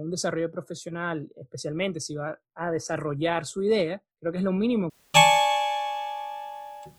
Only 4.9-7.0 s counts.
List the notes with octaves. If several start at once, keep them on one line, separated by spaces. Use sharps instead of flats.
D5 G#5 A5 C#6